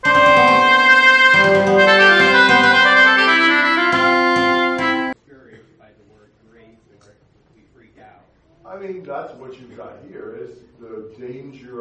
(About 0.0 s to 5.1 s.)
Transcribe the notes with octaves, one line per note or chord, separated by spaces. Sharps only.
D4 C5
C4
C4
B3
A3
G3
F3
G3
B3
C5
A4
G4
F4
C4 C5
B4
B3 C5
C4 B4
C5
D5
C5
A4
G4
E4
E4
D4
E4
F4
C4 F4
C4
C4 E4